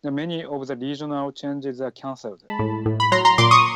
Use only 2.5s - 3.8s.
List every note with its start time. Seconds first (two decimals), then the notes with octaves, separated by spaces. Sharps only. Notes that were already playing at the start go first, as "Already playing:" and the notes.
Already playing: G#3 A5 B5
2.59 A2
2.86 A2
3.00 B5
3.12 F#3 A#5 C6
3.25 A#5 C6
3.38 A#2 C6 D6
3.51 C#6 D#6